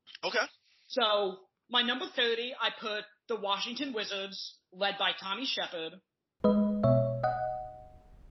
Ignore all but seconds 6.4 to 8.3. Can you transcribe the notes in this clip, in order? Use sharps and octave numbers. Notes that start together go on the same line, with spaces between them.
G#3 B4 D#5
B2 C#5 E5
D#5 F#5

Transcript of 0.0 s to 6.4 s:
Okay. So, my number 30, I put the Washington Wizards, led by Tommy Sheppard.